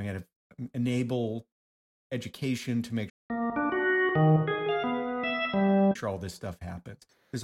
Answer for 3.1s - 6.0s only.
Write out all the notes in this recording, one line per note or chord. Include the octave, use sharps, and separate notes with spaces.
A#3
D4
F#4
D#3
G#4
F5
B3
E5
G3